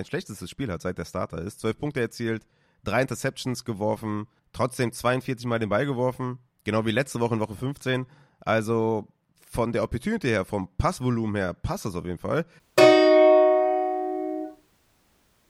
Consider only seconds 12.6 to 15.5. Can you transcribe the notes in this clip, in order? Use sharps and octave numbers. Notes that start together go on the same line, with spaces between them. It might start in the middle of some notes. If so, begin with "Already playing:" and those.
D#4 F#4